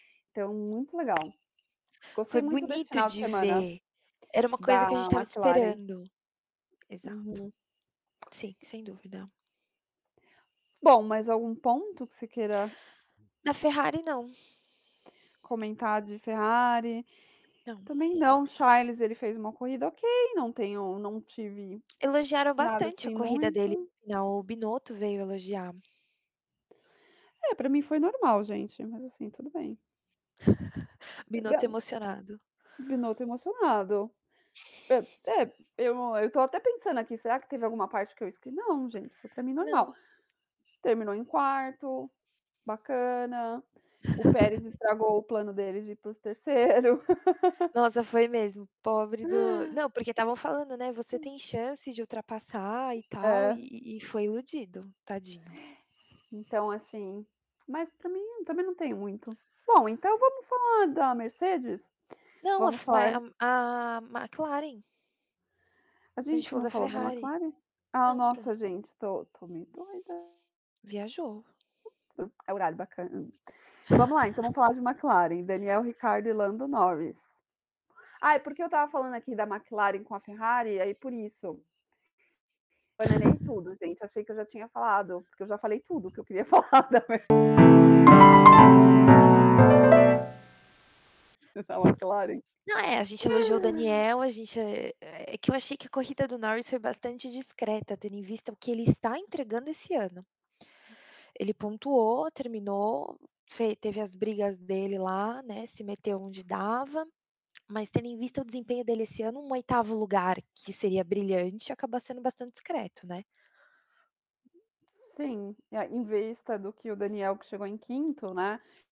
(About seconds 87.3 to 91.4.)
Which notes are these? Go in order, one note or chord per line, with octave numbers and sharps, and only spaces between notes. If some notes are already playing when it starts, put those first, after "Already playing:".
Already playing: D3 A3
C3 E3 A3
D3 G3 C6
B5
B5
C6
A5
C3 F#3 A3 B5
B2 F#3 A3
B2 A3 C5
D5
C5
E5
D5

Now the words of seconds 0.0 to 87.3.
Então muito legal. Foi Gostei muito desse bonito final de de semana ver. Era uma coisa que a gente estava esperando. Exato. Uhum. Sim, sem dúvida. Bom, mais algum ponto que você queira Da Ferrari não. comentar de Ferrari? Não. Também não, Charles ele fez uma corrida ok, não tenho não tive Elogiaram nada bastante a assim corrida dele muito. no final, o Binotto veio elogiar. É, para mim foi normal, gente, mas assim, tudo bem. Binotto emocionado. Binotto emocionado. É é, eu eu tô até pensando aqui, será que teve alguma parte que eu esque não, gente, foi para mim normal. Não. Terminou em quarto, bacana. O Pérez estragou o plano dele de ir para o terceiro. Nossa, foi mesmo, pobre do não, porque estavam falando, né, você tem chance de ultrapassar e tal, É. e e foi iludido, tadinho. Então assim, mas para mim também não tem muito. Bom, então vamos falar da Mercedes? Não, a Vamos ma falar a McLaren. A A gente gente falou da falou da Ferrari. McLaren? Ah, Não, nossa, gente, tô tô meio doida. Viajou. É horário bacana. Vamos lá, então vamos falar de McLaren, Daniel Ricciardo e Lando Norris. Ah, é porque eu estava falando aqui da McLaren com a Ferrari, aí por isso. Bananei tudo, gente, achei que eu já tinha falado, porque eu já falei tudo que eu queria falar da